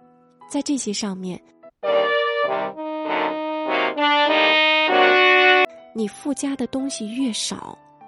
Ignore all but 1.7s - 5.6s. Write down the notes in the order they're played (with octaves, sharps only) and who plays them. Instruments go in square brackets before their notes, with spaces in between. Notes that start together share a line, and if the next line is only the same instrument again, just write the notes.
[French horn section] D#2 D3 G3 A#4 D5
C3 D#3 G3
D#4
F#2 D3 F#3 A#3
C3 F#3 A#3
D4
A2 G3 A#3 D#4
C3 F#3 A#3 D4 F#4